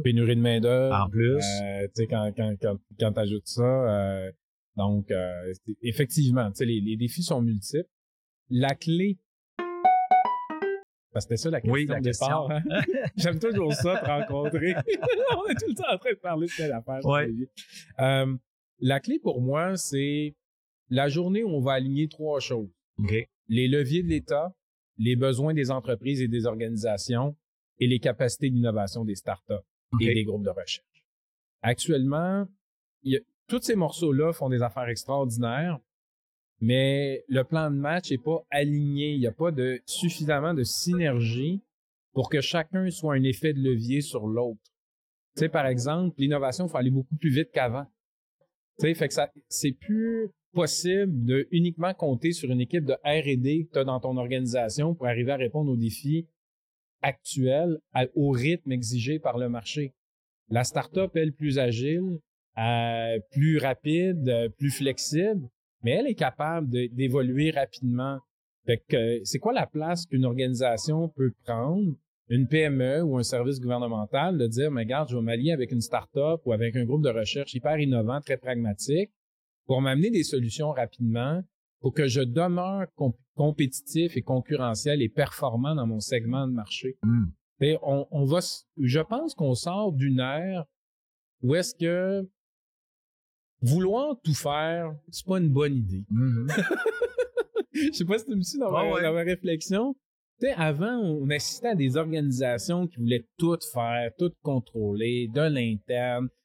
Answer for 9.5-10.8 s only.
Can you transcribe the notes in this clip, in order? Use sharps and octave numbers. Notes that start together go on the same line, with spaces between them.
F4
F#5
F#5
B5
D#4
G4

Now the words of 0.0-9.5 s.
Pénurie de main-d'œuvre. En plus. Euh, tu sais, quand, quand, quand, quand t'ajoutes ça, euh, donc, euh, effectivement, tu sais, les, les défis sont multiples. La clé